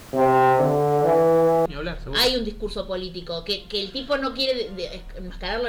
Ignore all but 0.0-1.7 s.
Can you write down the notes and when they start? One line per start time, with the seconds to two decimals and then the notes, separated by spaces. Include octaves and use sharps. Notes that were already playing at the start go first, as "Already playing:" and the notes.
0.14 C3
0.59 D3
1.04 E3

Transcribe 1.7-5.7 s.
ni hablar, seguro. Hay un discurso político que, que el tipo no quiere enmascararlo